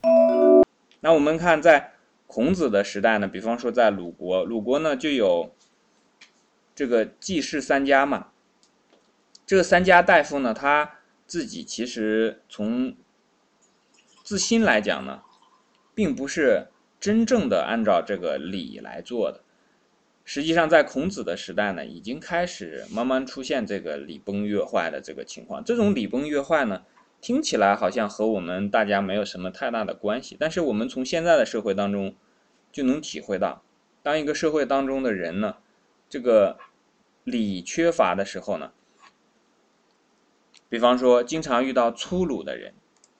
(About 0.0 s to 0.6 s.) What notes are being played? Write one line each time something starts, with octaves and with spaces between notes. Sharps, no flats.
B3 E5
D5
D4 F#4 D5
F#4